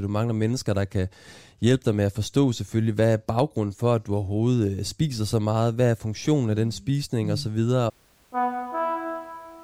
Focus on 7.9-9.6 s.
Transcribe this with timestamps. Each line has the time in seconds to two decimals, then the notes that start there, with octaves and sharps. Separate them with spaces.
8.33 B3
8.73 E4